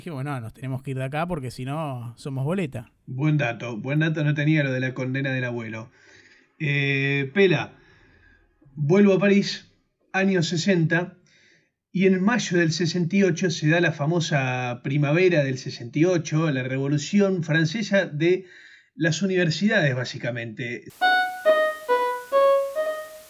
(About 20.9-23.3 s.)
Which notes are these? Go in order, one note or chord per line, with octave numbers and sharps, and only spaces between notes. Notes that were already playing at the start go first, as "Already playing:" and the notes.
F#5
D#5
B4
C#5
D#5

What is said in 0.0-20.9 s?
Y dije, bueno, nos tenemos que ir de acá porque si no, somos boleta. Buen dato, buen dato no tenía lo de la condena del abuelo. Eh, Pela, vuelvo a París, años 60, y en mayo del 68 se da la famosa primavera del 68, la revolución francesa de las universidades, básicamente.